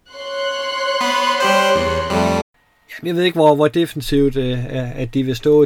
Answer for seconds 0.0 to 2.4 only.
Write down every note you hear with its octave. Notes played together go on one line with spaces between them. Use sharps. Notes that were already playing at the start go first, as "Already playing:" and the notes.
C#5 C6 F#6
B3 B4
G3 G4 C5
E2
F2 G3 A3